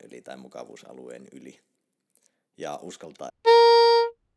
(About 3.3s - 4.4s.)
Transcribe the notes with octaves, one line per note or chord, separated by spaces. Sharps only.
A#4